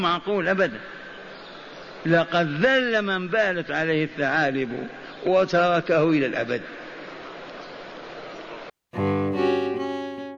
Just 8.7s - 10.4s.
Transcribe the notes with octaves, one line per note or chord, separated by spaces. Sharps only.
G2 D3
C#4 F#4 G4
C#4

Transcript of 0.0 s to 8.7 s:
معقول أبدا. لقد ذل من بالت عليه الثعالب وتركه إلى الأبد.